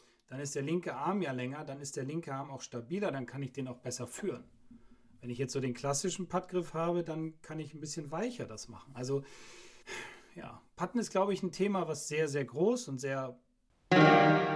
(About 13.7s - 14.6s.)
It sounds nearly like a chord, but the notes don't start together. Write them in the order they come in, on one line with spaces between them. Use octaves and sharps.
F#3 D#3 G3 A#3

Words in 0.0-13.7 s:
dann ist der linke Arm ja länger, dann ist der linke Arm auch stabiler, dann kann ich den auch besser führen. Wenn ich jetzt so den klassischen Puttgriff habe, dann kann ich ein bisschen weicher das machen. Also ja, Putten ist, glaube ich, ein Thema, was sehr, sehr groß und sehr,